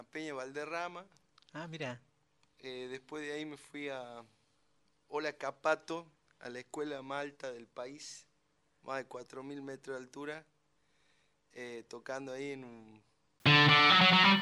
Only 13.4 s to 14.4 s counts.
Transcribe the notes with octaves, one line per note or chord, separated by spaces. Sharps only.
D3
D3
F#3
F#3
F#3
G3